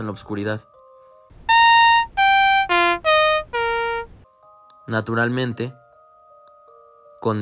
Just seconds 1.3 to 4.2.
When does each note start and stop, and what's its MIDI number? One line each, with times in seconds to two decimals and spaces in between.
1.49 2.01 82
2.18 2.62 79
2.69 2.93 65
3.06 3.38 75
3.54 4.00 70